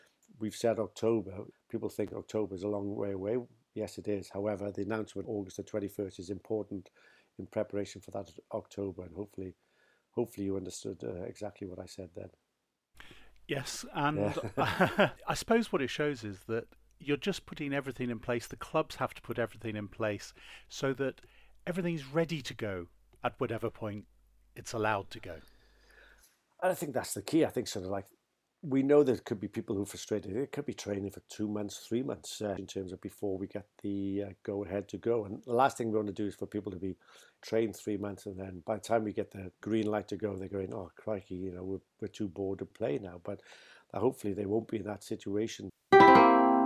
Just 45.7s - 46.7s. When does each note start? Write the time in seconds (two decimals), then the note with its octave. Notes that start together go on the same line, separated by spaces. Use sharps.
45.92 G4
46.00 E4
46.08 C4
46.15 A#3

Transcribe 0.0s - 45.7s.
we've said October. People think October is a long way away. Yes, it is. However, the announcement August the 21st is important in preparation for that October, and hopefully, hopefully you understood uh, exactly what I said then. Yes, and yeah. I suppose what it shows is that you're just putting everything in place. The clubs have to put everything in place so that everything's ready to go at whatever point it's allowed to go. And I think that's the key. I think sort of like we know there could be people who are frustrated. It could be training for two months, three months uh, in terms of before we get the uh, go ahead to go. And the last thing we want to do is for people to be trained three months and then by the time we get the green light to go, they're going, oh, crikey, you know, we're, we're too bored to play now. But hopefully they won't be in that situation.